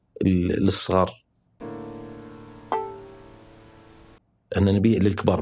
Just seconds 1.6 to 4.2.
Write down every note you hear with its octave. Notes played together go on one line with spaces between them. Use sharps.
A2 D3 A#3
G4 A4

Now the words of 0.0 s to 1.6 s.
للصغار